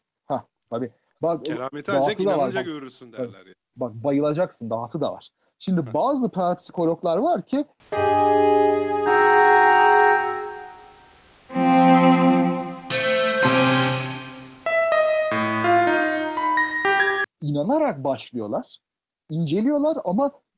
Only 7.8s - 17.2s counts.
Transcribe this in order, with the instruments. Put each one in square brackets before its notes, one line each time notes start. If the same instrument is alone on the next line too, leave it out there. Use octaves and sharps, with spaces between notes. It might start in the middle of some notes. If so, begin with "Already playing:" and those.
[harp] G2 G4 [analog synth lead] G#4 [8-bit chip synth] D#5 G#5
[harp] D#4 [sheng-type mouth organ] F#4 A#5 [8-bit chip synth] G5 E6 G6
[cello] F3 C4
[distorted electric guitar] A3 [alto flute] C5
[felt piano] C3 A5 C6 [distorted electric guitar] C#4 G4
[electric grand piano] E5
D#5
A2
F4
D#4
B5
A#6
G4
G#6